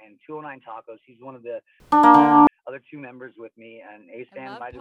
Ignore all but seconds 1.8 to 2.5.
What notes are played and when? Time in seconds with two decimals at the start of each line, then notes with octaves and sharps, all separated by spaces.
1.92 D4
2.03 A#3
2.14 D3